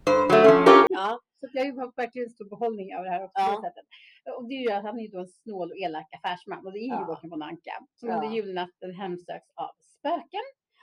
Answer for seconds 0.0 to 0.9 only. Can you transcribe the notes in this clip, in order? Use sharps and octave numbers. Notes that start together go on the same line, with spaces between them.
G2 C5
F#3 A3
F3 C#4
C#4 F4 G4 A4 A#4 C#5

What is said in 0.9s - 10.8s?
Ja. Så jag har verkligen stor behållning av det här också. Ja. Och det är ju, att han är ju då en snål och elak affärsman och det är ju Ja. Joakim von Anka som Ja. under julnatten hemsöks av spöken.